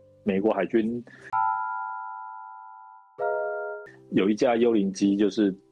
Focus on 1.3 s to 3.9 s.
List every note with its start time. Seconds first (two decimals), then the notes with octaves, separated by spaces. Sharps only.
1.33 G5 A5 B5 E6 F6
3.18 G#4 B4 D#5 F5 A#5 F6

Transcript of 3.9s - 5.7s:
有一架幽灵机，就是。